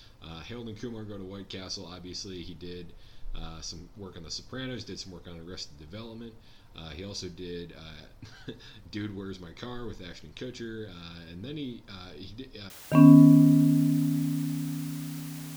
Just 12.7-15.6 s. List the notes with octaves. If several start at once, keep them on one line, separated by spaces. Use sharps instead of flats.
D#3 B3 C#4